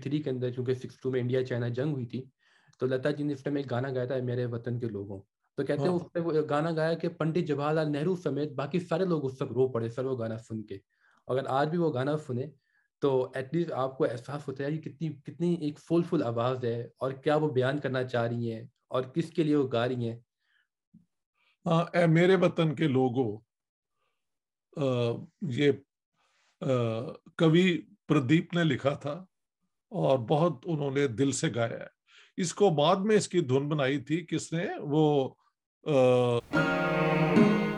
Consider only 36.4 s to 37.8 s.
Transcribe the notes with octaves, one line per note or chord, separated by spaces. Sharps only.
D#3 F3 C#4 D#4 F6
G#3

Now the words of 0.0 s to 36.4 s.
تھری کے اندر چونکہ سکس ٹو میں انڈیا چائنا جنگ ہوئی تھی تو لتا جی نے اس ٹائم ایک گانا گایا تھا میرے وطن کے لوگوں۔ تو کہتے ہیں ہاں۔ اس پہ وہ گانا گایا کہ پنڈت جواہر لال نہرو سمیت باقی سارے لوگ اس وقت رو پڑے سر وہ گانا سن کے۔ اگر آج بھی وہ گانا سنے تو ایٹ لیسٹ آپ کو احساس ہوتا ہے کہ کتنی کتنی ایک فل فل آواز ہے اور کیا وہ بیان کرنا چاہ رہی ہیں اور کس کے لیے وہ گا رہی ہیں۔ ہاں میرے وطن کے لوگوں یہ کبھی پردیپ نے لکھا تھا اور بہت انہوں نے دل سے گایا ہے۔ اس کو بعد میں اس کی دھن بنائی تھی کس نے؟ وہ